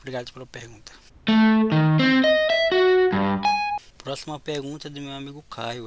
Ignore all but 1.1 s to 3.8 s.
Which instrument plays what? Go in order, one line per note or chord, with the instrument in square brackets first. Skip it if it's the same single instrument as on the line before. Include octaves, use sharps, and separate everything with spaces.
[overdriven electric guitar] A3
D#3
C4
D#5
E5
F#4
G2
G#5